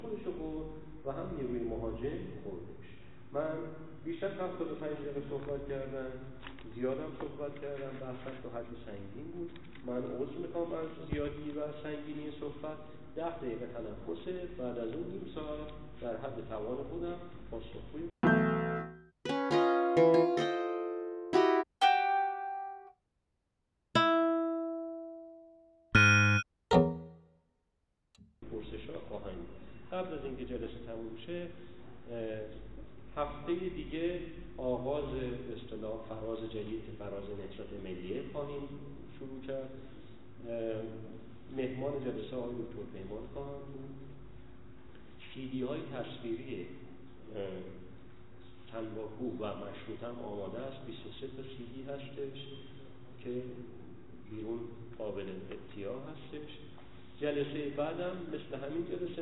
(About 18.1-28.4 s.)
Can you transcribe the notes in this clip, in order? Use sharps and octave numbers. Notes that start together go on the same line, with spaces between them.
B1 E3 A3 G6
C#4 B4
C#4 F4 D#5
E3
F4
A4 C5 D#5 G5
E4 F#4 G4 D#5
F#4 G4 G5
E4
G#2 F6 F#6 D#7
E2 F#3 A#4